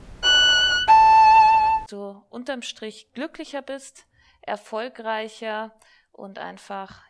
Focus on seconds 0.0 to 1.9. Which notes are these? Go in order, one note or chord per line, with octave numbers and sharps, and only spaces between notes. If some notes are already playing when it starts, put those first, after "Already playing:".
F#6
A5